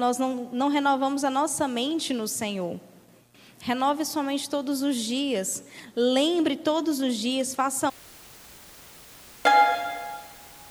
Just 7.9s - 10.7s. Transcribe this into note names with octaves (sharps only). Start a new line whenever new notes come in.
F5 G#5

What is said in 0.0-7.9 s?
nós não, não renovamos a nossa mente no Senhor. Renove sua mente todos os dias. Lembre todos os dias. Faça